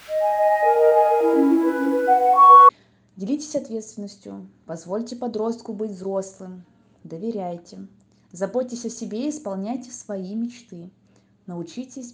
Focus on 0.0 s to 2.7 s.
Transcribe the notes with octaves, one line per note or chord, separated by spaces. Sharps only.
D#5
G#5
D#5
G#5
A#4
D#5
G#5
A#4
E4
C#4
E4
B4
C#4
B4
F#5
F#5
C#6
B4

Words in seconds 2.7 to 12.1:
Делитесь ответственностью, позвольте подростку быть взрослым, доверяйте, заботьтесь о себе и исполняйте свои мечты. Научитесь